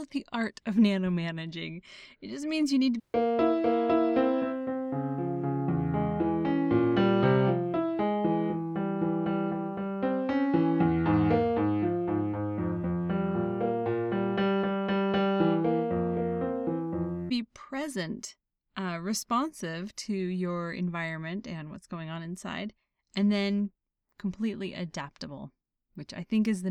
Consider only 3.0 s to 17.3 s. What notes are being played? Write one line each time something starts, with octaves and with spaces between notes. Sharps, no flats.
A#3
E4
A#3
E4
C4
C4
C4
C#3
F3
C#3
E2
G#3
E3
C#4
A#2
G3
C3
F3
E4
G#3
E3
E3
G3
E3
G3
G3
G3
C4
C#4
E3
E2
G#2
A#3
G#2
F3
G#2
G#2
F2
F2
G3
A#2
A#3
A#2
G3
G3
G3
G3
G3
E3
A#3
F2
A#3
C4
E3
F2